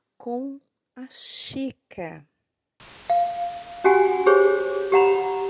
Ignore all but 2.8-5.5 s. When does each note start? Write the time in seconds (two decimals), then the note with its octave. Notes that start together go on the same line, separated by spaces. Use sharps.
3.10 F5
3.84 C#4 F#4 G4 F#5 G#5
4.26 G4 G#4 C5 C#5
4.92 G4 F#5 A#5 B5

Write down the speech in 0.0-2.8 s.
com a Chica.